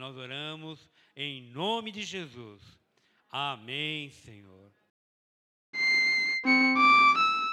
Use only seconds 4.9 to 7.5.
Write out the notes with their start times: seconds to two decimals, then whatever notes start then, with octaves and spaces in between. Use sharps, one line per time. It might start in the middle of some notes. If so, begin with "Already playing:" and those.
5.77 C7
6.44 C4 C#7
6.77 D6
7.18 E6